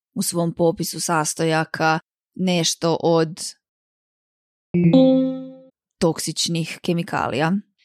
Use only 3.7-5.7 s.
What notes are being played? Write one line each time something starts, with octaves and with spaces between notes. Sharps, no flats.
F3
E3
C4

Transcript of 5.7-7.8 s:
toksičnih kemikalija.